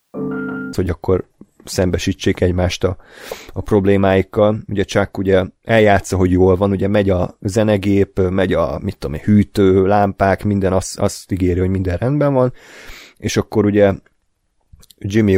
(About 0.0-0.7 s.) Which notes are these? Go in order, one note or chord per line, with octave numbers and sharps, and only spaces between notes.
G2 D3 A3 C4 D6
F6
F6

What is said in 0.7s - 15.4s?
hogy akkor szembesítsék egymást a, a problémáikkal. Ugye csak ugye eljátsza, hogy jól van, ugye megy a zenegép, megy a, mit tudom, hűtő, lámpák, minden azt, azt ígéri, hogy minden rendben van, és akkor ugye Jimmy